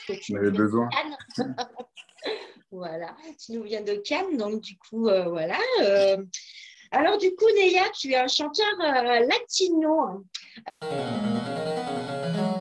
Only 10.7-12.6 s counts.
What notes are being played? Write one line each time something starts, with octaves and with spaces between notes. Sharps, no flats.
D#3
C#3
B2
A#2
G#2
A#2
B2
C#3
D#3
D#3
B3
C#3
B2
C#3
E3
G#3
F#3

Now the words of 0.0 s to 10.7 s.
tu avais besoin. Voilà, tu nous viens de Cannes, donc du coup, euh, voilà. Euh. alors du coup, Neya, tu es un chanteur euh, latino.